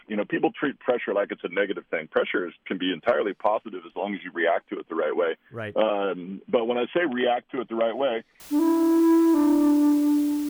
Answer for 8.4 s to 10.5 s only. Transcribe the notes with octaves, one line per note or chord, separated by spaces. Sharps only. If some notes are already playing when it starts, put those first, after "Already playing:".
D4
E4
D4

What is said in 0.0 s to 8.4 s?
You know, people treat pressure like it's a negative thing. Pressure is, can be entirely positive as long as you react to it the right way. Right. Um, but when I say react to it the right way,